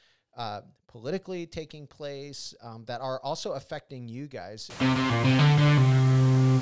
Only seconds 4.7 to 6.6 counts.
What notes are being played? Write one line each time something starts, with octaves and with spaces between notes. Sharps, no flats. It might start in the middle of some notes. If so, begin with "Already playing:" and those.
C3
C3
A#2
C3
D3
D3
C3